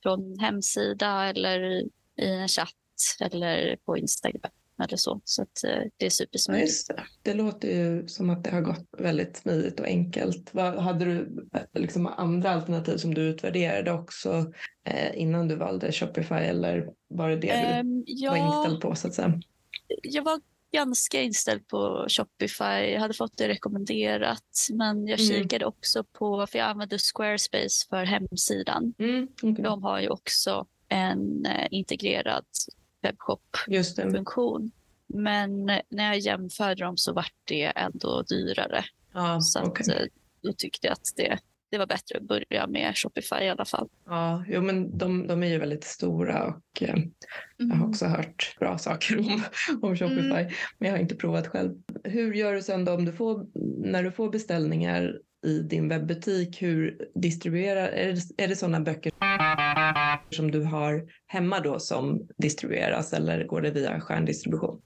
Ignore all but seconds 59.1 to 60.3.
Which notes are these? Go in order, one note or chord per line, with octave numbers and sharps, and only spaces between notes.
G3
D#3
D3
D#3
D3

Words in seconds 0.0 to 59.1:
Från hemsida eller i en chatt eller på Instagram eller så. Så att, eh, det är supersmidigt. Det. det. låter ju som att det har gått väldigt smidigt och enkelt. Vad, hade du eh, liksom andra alternativ som du utvärderade också eh, innan du valde Shopify eller var det det du um, var inställd på så att säga? Jag var ganska inställd på Shopify. Jag hade fått det rekommenderat men jag mm. kikade också på, för jag använde Squarespace för hemsidan. Mm, okay. De har ju också en eh, integrerad webbshop-funktion. Men när jag jämförde dem så vart det ändå dyrare. Ah, så att, eh, då tyckte jag att det, det var bättre att börja med Shopify i alla fall. Ja, jo, men de, de är ju väldigt stora och eh, mm. jag har mm. också hört bra saker om, om Shopify. Mm. Men jag har inte provat själv. Hur gör du sen då om du får, när du får beställningar i din webbutik, hur distribuerar, är det, är det sådana böcker